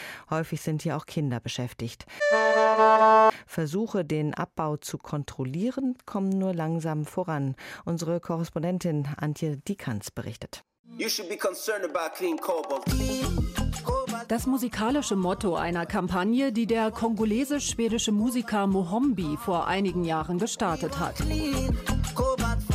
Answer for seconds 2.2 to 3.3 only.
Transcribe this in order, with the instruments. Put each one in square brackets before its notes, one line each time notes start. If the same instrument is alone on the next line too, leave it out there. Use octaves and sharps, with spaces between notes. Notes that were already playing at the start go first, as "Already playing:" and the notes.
Already playing: [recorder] D5
[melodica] A3
A3
A3
A3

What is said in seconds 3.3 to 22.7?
Versuche, den Abbau zu kontrollieren, kommen nur langsam voran. Unsere Korrespondentin Antje Dikans berichtet. You should be concerned about clean cobalt. Das musikalische Motto einer Kampagne, die der kongolesisch-schwedische Musiker Mohombi vor einigen Jahren gestartet hat.